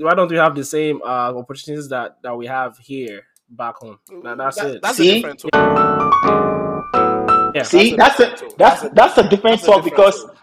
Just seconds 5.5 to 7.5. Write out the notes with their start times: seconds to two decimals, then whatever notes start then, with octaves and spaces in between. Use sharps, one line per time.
5.53 G#1 F#2 D3 A3 D4 F#6
5.76 E6
6.00 D6
6.12 C#6
6.23 G#1 F#2 D3 G#3 D6
6.94 A2 F#3 B3 E6
7.28 E6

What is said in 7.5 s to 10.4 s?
Yeah. See, that's a different talk. that's that's a different that's talk different because talk.